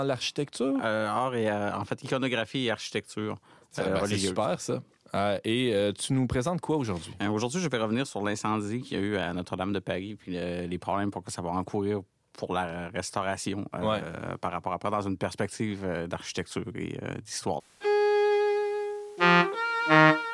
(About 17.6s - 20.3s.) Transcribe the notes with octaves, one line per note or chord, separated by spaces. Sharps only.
G#4
F3 G4
A#4
D#3